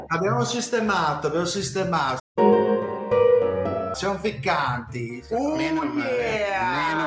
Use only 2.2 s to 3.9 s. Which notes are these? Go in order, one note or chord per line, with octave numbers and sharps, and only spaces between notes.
G#3 F#4 A#4 C#5
C5
G3
A#4 B4 D5
F#2
E5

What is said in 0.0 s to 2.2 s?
abbiamo sistemato, abbiamo sistemato.